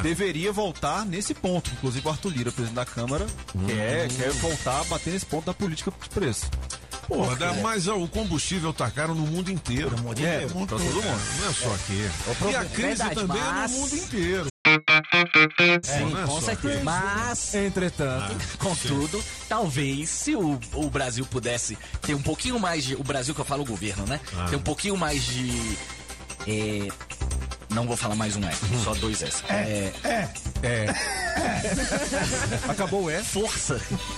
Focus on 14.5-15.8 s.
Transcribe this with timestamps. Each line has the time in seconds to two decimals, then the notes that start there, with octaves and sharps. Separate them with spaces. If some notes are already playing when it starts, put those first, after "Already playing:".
14.66 D#3
14.89 D#3
15.13 F3
15.35 D#3
15.59 F3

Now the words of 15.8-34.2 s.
Sim, pô, não é com só certeza. Mas, Entretanto, contudo, talvez se o, o Brasil pudesse ter um pouquinho mais de. O Brasil que eu falo o governo, né? Ah. Ter um pouquinho mais de. é, não vou falar mais um E, só dois S. É, É. acabou o E. força